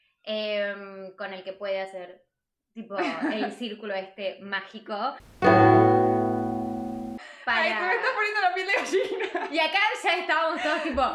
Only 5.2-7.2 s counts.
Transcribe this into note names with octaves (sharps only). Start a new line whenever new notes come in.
A2 B3 F#4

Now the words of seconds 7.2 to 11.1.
para... Ay, me estás poniendo la piel de gallina. Y acá ya estábamos todos tipo...